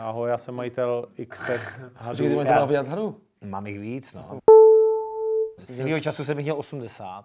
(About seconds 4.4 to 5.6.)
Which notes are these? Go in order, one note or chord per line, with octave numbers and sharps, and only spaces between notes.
A4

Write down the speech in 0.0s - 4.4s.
Ahoj, já jsem majitel x Počkej, ty máš hru? Mám jich víc, no.